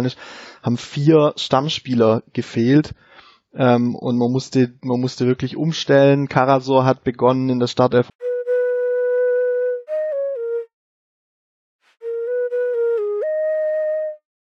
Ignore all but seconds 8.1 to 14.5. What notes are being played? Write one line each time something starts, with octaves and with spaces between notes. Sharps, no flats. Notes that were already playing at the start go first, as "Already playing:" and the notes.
B4
B4
D#5
C#5
A#4
A#4
B4
B4
A#4
G#4
D#5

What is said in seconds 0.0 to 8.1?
ist, haben vier Stammspieler gefehlt. Ähm, und man musste, man musste wirklich umstellen. Karasor hat begonnen in der Startelf